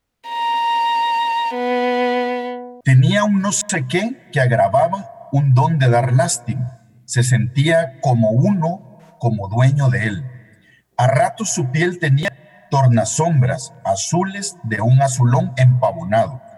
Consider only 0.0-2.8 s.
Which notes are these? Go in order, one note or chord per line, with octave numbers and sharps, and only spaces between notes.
A#5
B3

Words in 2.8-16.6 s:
Tenía un no sé qué que agravaba un don de dar lástima. Se sentía como uno, como dueño de él. A ratos su piel tenía tornasombras azules de un azulón empavonado,